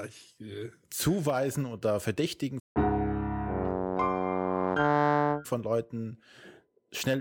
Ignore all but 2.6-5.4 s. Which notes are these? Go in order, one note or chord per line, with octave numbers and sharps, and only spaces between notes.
C#2 G#2 F#5
F#2
F#5 C6 D6
D3 F6 G6